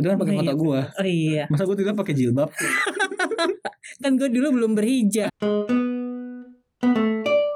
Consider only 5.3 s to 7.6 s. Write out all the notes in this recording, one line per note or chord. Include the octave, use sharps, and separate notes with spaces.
G#3
B3
B3
A3
D5